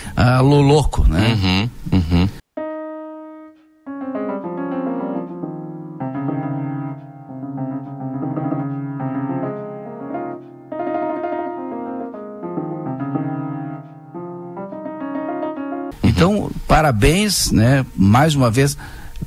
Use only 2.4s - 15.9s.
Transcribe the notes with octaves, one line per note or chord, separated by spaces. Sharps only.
D#4
C#4
C4
G#3
G3
F3
C#4
C4
A#3
G3
F3
F3
D#3
C3
C#3
D#3
C#3
C3
C#3
C3
C#3
C#3
C3
C#3
D#3
C#3
D#3
C#3
D#3
C#3
C3
C#3
F3
G#3
A#3
C#4
D#4
F4
D#4
F4
D#4
F4
D#4
F4
D#4
F4
D#4
F4
D#4
C4
A#3
C4
A#3
G#3
F3
D#3
F3
C3
C#3
D#3
F3
G3
D#4
D#4
C#4
D#4
F4
D#4
C#4
F4